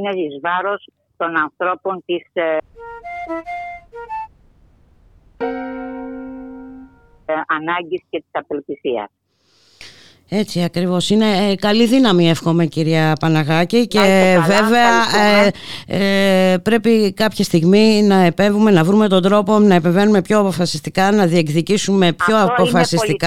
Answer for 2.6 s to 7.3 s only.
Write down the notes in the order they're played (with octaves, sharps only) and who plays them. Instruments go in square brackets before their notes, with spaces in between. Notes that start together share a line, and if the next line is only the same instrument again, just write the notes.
[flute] A#4
F5
E4
F5
A#4
A5
[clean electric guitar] C4 [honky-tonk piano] A#4 F#5